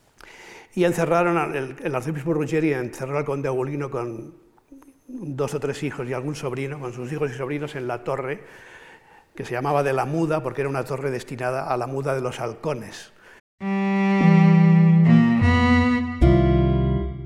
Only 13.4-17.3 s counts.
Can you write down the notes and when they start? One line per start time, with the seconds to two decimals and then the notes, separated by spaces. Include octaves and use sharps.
13.62 G3
14.21 E3
15.04 A#2 A#3
15.41 F2 B3
16.21 C2 C3 D#3 G3 E4 F4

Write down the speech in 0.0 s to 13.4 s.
Y encerraron, el, el arzobispo Ruggeri encerró al conde Ugolino con dos o tres hijos y algún sobrino, con sus hijos y sobrinos en la torre, que se llamaba de la muda, porque era una torre destinada a la muda de los halcones,